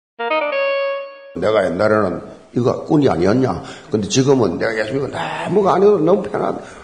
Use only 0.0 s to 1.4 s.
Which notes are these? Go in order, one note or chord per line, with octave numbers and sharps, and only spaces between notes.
A#3
D#4
D4
C#5